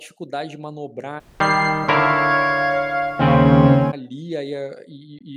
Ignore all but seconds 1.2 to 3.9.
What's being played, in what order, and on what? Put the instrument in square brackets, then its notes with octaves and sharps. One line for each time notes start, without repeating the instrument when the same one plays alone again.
[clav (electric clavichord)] D#3 G3 [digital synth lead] C7
[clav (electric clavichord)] D3 E4 A#4 [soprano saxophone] C#5 [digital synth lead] F5
[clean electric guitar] D#2 C#3 [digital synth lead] C4 [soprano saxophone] C#4